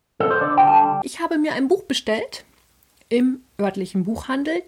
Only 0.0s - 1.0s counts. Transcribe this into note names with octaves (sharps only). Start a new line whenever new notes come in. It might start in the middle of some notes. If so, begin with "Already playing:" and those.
A4
C5
D3 D5
G5
G3 A5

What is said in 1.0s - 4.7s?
Ich habe mir ein Buch bestellt im örtlichen Buchhandel.